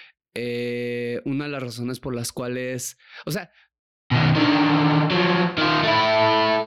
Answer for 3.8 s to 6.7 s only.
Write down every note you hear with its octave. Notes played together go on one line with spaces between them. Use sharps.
B2 D#3
D3 D#3
F3 F#3
D#3 F4
A3 E4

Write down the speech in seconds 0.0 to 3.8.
eh, una de las razones por las cuales, o sea,